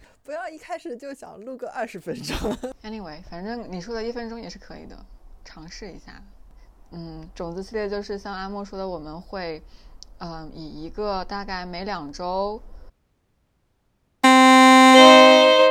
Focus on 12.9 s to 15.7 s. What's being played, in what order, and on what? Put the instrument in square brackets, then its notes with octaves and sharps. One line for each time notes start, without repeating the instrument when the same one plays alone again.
[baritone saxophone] C4
[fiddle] D#4 C5